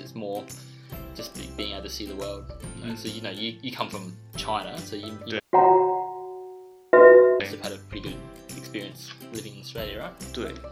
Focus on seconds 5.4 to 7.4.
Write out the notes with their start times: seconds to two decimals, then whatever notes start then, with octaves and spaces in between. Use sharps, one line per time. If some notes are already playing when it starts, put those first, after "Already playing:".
5.53 F#4 C#5 F#5 A#5
6.93 F#4 B4 E5